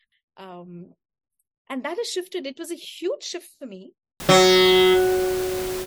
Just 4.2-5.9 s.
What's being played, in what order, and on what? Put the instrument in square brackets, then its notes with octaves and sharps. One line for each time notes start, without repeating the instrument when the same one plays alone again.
[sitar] F#3